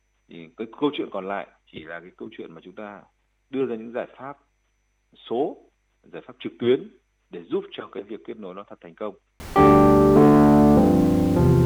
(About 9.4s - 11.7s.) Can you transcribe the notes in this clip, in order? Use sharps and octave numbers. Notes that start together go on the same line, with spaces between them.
D2 D3 G3 D4 G4
D2 D3 A3 D4
G2 F3 C4
E2 C3 F3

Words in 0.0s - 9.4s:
thì cái câu chuyện còn lại chỉ là cái câu chuyện mà chúng ta đưa ra những giải pháp số, giải pháp trực tuyến để giúp cho cái việc kết nối nó thật thành công.